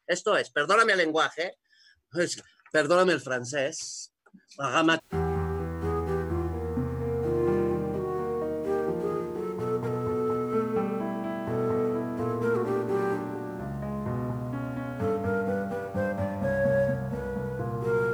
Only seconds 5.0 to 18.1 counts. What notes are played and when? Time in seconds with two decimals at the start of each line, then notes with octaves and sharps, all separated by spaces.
5.12 E2 G4
5.35 E2
5.59 E3
5.82 E2 G#4
6.06 E3 G4
6.29 E2 F4
6.52 A#3
6.77 C3
7.00 A#3
7.23 D#3 F4
7.47 G3
7.71 D#3
7.94 D#4 F#4 G4
8.18 A#3
8.41 D#4
8.64 A#3 G4
8.88 F3
9.01 G#4
9.12 F3
9.35 F#3 A4
9.58 B2 A4
9.83 B2 A#4
9.87 A4
10.07 B2
10.30 B2
10.53 A3
10.76 G3
11.00 E4
11.24 E4
11.47 B2 A4
11.70 B2
11.94 E4
12.18 A#2 A4
12.41 A3 A#4
12.56 F#4
12.65 D4 G4
12.88 F#3 G4
13.12 D4
13.35 F#3
13.59 C#2
13.82 G#3
14.06 B2
14.30 B2
14.53 C#4
14.77 C#4
15.00 G2 A4
15.24 G2 A#4
15.47 G3 B4
15.70 G3 B4
15.95 G2 C5
16.18 G2 D5
16.41 C2 C#5
16.65 C2
16.88 C2
17.12 C2 B4
17.36 C2
17.59 A#2
17.82 F#3 A#4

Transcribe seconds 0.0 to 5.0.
Esto es, perdóname el lenguaje, pues, perdóname el francés,